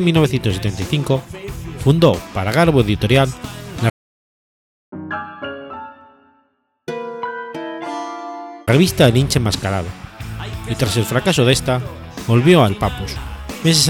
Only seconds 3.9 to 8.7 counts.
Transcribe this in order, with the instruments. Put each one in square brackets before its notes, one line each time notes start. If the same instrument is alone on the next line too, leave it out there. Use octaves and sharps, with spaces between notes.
[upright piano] F#2 D#3
G#5 D6 E6 F6 G6 G#6
C#3 C#5 F6 F7
A5 E6
[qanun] A#3 B4
[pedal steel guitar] B5 F#6 G6
[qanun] E4 [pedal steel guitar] D#5 A5
[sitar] D4 F4 [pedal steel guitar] F5 A5 B5